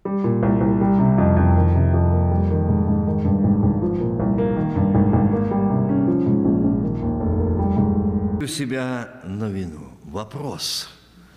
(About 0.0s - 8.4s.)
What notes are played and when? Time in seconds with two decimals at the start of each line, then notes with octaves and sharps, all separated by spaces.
0.05 G3
0.24 A#2
0.43 C2
0.61 C2
0.81 G3
0.99 C3
1.18 F2
1.36 F2
1.55 D#3
1.75 C3
1.94 F2
2.12 A#3
2.31 G3
2.50 D#3
2.68 G#2
2.88 G#2
3.07 D#3
3.25 G2
3.44 G#1
3.63 G#1
3.82 F3
4.00 A#2
4.20 C2
4.38 A#3
4.56 D#3
4.76 G2
4.95 G#1
5.13 G#1
5.32 A#3
5.51 G3
5.70 C3
5.89 C#4
6.07 F3
6.26 G#2
6.45 A#1
6.64 A#1
6.83 D#3
7.02 D#2
7.20 F1
7.39 A#3
7.59 G3
7.77 G#2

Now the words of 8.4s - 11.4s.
у себя новину. Вопрос.